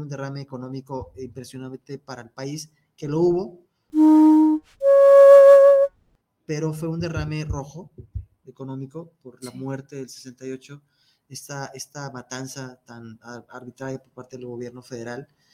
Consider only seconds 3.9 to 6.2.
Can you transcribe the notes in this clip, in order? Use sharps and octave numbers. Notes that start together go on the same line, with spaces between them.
D#4
C#5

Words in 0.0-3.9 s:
un derrame económico impresionante para el país, que lo hubo,